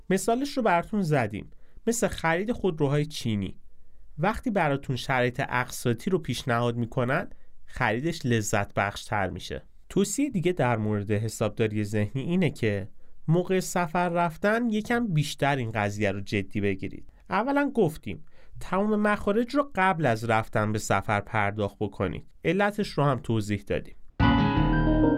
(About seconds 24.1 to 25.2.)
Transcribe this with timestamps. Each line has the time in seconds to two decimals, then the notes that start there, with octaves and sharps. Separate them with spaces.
24.20 B1 A#2 C#4 A5 B5
24.38 D#3 G#3
24.56 D#1 D#3
24.73 G6
24.87 D#4
25.03 C4 D4 A#4